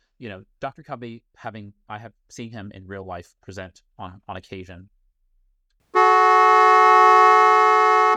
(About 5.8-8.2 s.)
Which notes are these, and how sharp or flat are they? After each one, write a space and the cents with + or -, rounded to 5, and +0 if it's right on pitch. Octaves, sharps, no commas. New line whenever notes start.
F#4 +0 A4 -40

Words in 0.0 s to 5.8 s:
you know, Dr. Covey, having I have seen him in real life present on, on occasion,